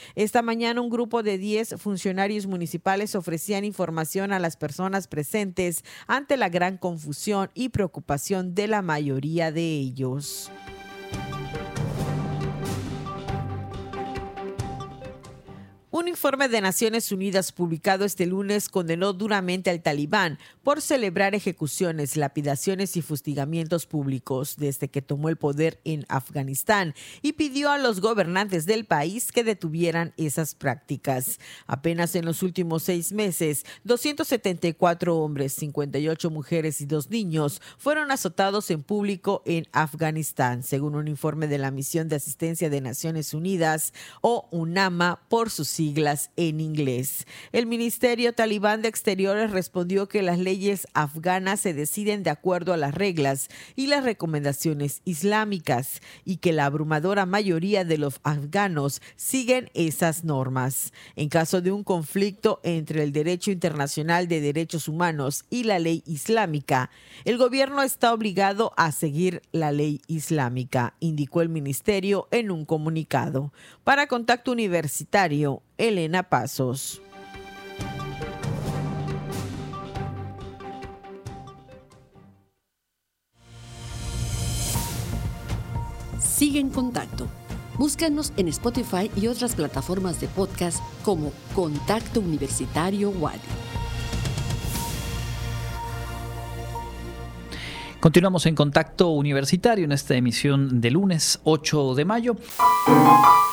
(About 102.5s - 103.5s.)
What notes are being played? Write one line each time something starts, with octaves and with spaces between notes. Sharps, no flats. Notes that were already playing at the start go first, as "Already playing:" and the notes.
B5 D6
C3 D#3 B3 D4 G5 B5
G#5 C6
B5 D6